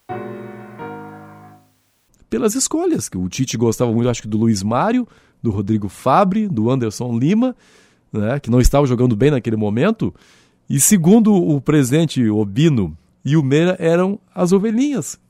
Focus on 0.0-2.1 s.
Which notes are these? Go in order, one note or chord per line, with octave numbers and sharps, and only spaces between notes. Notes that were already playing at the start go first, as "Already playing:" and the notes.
B1 A#2 G#3 F#4
G#1 G#2 D#3 A#4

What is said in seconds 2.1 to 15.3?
pelas escolhas. Que o Tite gostava muito, acho que, do Luiz Mário, do Rodrigo Fabre, do Anderson Lima, né? Que não estava jogando bem naquele momento. E segundo o presidente Obino e o Meira eram as ovelhinhas.